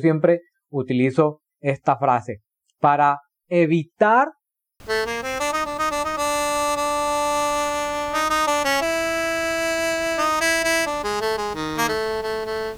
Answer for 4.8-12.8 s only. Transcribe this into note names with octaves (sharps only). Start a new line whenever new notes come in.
A3
A#3
C4
D4
D#4
D4
D#4
D4
D#4
D4
D4
D#4
D#4
D4
C#4
E4
D#4
E4
E4
D4
G#3
A3
G#3
D#3
A#3
A3
A3
A3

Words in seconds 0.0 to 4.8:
siempre utilizo esta frase para evitar